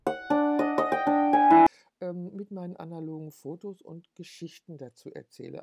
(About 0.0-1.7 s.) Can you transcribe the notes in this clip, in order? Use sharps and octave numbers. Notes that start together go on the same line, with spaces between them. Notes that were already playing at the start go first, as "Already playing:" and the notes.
F#5
D4
D#5
D#5
G5
D4
G#5
E4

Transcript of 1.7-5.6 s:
ähm, mit meinen analogen Fotos und Geschichten dazu erzähle.